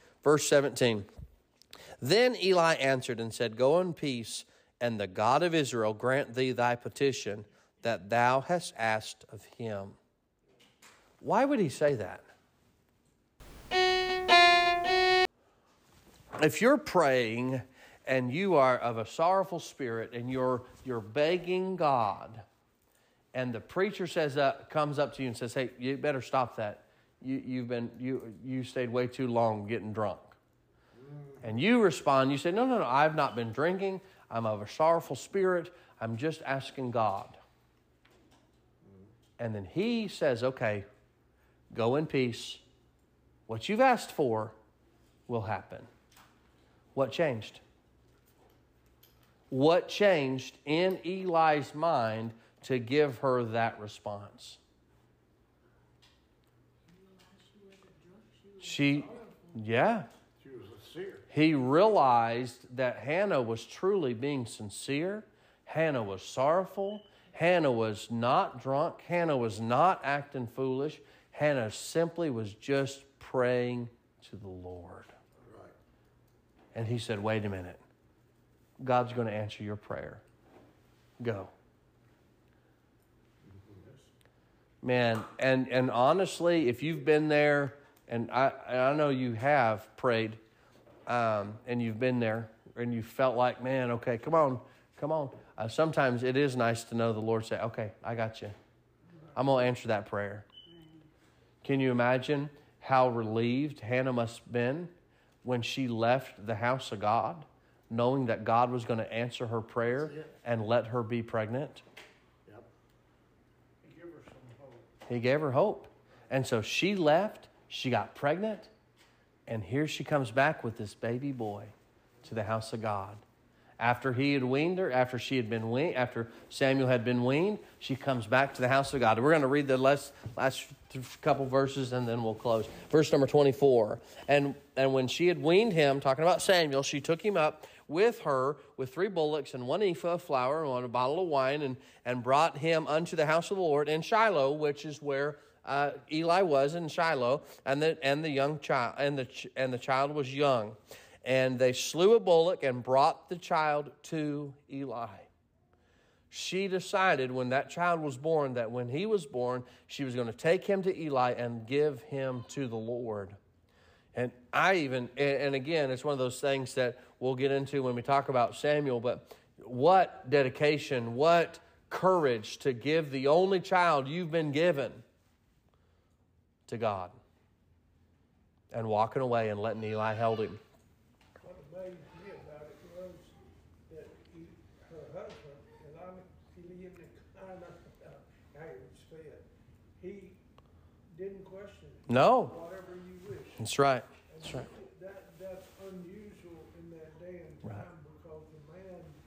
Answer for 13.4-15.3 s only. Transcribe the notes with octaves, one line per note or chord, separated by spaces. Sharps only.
F#4
F4
F#4